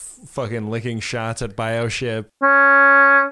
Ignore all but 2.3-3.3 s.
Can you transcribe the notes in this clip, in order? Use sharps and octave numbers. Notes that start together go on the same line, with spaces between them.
C#4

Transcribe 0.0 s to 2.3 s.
fucking licking shots at Bioship.